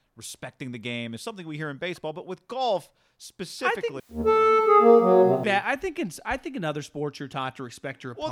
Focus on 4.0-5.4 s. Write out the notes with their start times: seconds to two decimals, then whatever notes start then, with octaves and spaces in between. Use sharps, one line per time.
4.12 D#2
4.25 A4
4.67 G#4
4.81 A#3
5.01 F#3
5.24 C3